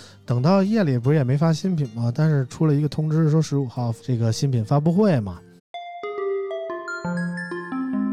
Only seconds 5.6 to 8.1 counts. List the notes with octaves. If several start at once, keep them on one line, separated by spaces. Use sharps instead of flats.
F5
G#4
G4
E5
F4
F6
F3
G#6
A6
F4
C4
G#3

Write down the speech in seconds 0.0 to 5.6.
等到夜里不是也没发新品吗？但是出了一个通知说十五号这个新品发布会嘛，